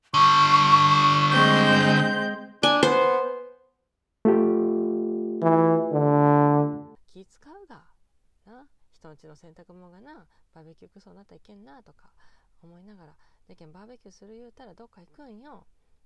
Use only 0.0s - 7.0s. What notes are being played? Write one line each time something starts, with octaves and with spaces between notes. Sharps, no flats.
D3 G3 C#6
G#3 C4 G6
D4 G#5
B3 C5
A3 F4 G4
E3
D3